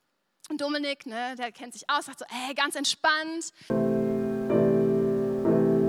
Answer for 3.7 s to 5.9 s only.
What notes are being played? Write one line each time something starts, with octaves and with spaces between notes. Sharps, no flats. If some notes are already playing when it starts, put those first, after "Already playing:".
Already playing: C3 E3 A3 C5
C3 E3 A3 D5
C3 E3 A3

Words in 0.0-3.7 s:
Und Dominik, ne, der kennt sich aus, sagt so, ey, ganz entspannt,